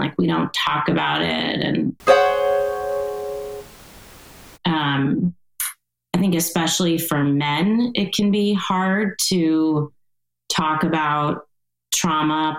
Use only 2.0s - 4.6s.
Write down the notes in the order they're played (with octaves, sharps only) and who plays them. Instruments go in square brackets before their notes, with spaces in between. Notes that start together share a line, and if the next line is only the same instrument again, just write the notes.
[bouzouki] G#4 C5 C#5 F#5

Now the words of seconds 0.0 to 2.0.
like we don't talk about it. And